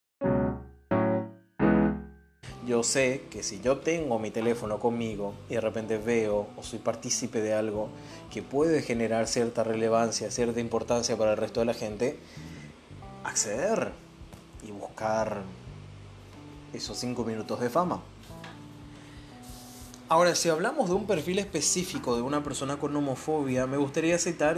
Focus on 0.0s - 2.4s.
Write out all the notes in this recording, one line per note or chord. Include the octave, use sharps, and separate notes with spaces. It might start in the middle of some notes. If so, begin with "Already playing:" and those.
C#2 B2 F#3 C#4
A2 F#3 C#4 E4
C#2 C#3 E3 G#3 B3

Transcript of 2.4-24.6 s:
Yo sé que si yo tengo mi teléfono conmigo y de repente veo o soy partícipe de algo que puede generar cierta relevancia, cierta importancia para el resto de la gente, acceder y buscar esos cinco minutos de fama. Ahora, si hablamos de un perfil específico de una persona con homofobia, me gustaría citar